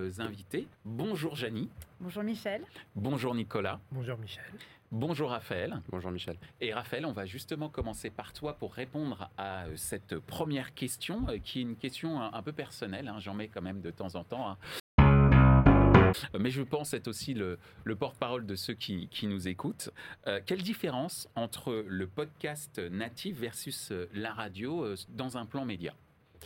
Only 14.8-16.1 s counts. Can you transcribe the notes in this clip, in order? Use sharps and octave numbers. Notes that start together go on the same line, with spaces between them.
C#2
C2
G1 C#4
F#2